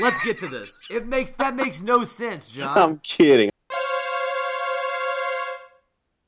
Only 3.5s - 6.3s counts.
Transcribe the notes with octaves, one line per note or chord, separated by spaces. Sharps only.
C5 C#5 F5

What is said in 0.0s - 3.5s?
Let's get to this. It makes that makes no sense, John. I'm kidding.